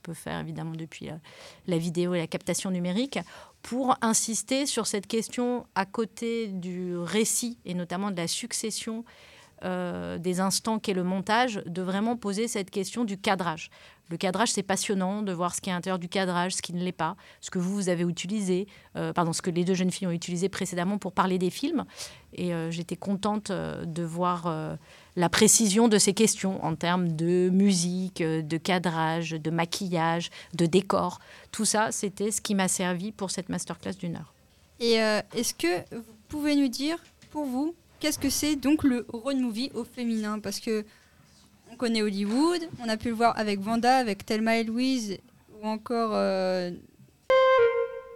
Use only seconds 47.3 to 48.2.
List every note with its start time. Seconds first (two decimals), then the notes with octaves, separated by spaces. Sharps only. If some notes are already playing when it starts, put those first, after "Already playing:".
Already playing: C5
47.58 A#4